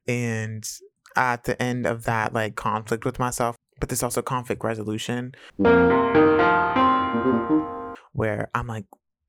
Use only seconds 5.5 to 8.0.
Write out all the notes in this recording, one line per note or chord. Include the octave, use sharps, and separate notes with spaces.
G2
F2 A#3
C3
D#3
F3
C4
A#2
C3
A#2
D#3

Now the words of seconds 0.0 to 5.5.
And at the end of that, like conflict with myself, but there's also conflict resolution